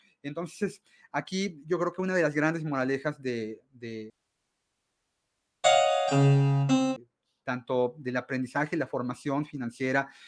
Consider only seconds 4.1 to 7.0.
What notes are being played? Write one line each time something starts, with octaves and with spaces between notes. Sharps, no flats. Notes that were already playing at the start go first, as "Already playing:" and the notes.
C#5 D#5 F5 F#5
C#3 G5
C4